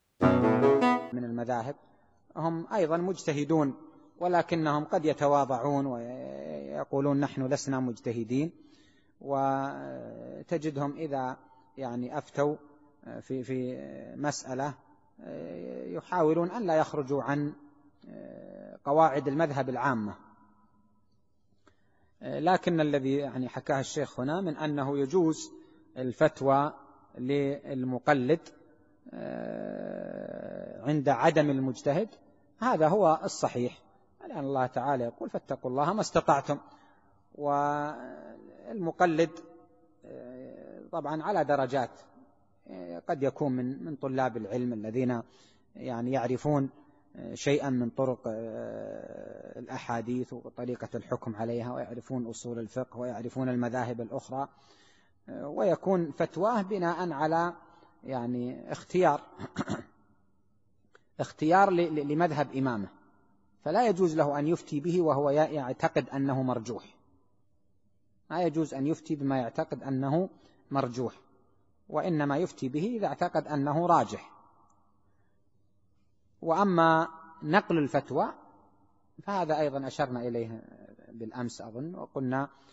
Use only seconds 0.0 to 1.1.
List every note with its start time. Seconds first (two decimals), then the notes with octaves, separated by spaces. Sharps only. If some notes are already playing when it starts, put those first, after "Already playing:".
0.21 F#2 B2
0.42 A2
0.61 C#3 E4
0.80 B3